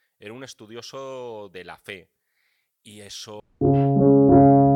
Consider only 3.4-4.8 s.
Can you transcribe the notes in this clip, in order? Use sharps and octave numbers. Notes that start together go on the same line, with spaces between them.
C#3
G#3 C#4
C#3